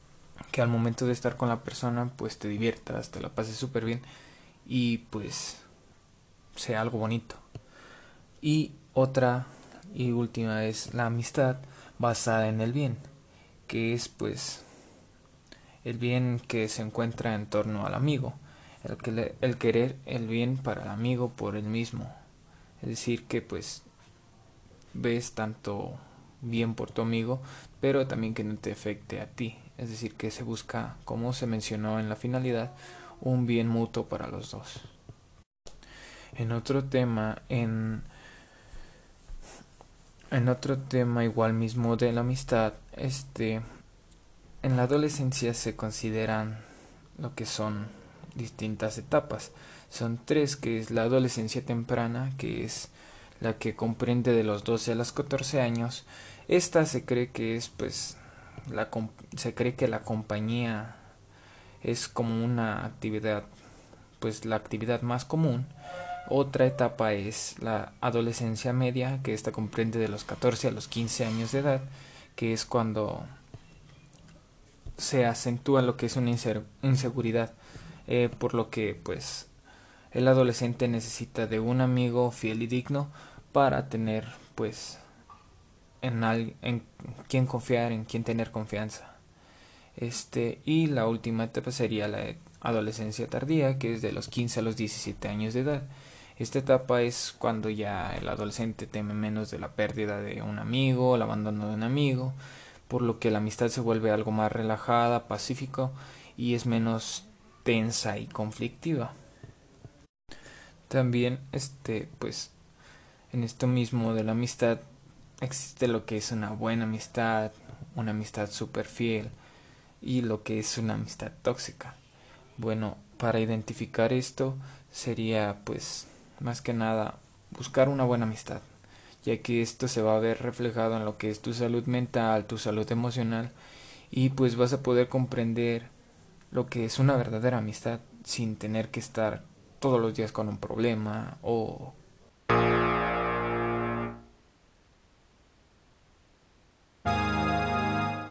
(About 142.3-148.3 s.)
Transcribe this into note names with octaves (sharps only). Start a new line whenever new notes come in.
A#1 A#2 G#4 D#6
D#2 G#2 F5 G#5 D#6